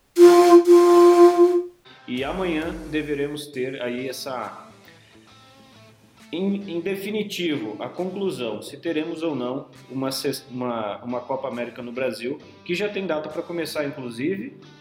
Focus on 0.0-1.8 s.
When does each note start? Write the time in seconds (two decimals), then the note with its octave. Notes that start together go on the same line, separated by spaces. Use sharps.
0.18 F4
0.67 F4